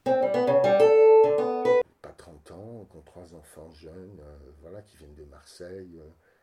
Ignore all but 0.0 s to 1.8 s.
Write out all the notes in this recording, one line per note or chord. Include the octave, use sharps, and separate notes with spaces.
C4
G3
B3
C#3
G3
A4
D3
B3
B4